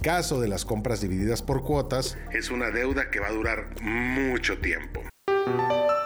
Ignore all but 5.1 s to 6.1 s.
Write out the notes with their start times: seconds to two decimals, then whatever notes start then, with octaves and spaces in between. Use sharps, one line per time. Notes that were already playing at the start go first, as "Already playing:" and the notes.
5.28 G4
5.47 B2
5.59 A5
5.70 D5
5.89 E6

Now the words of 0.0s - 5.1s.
caso de las compras divididas por cuotas es una deuda que va a durar mucho tiempo.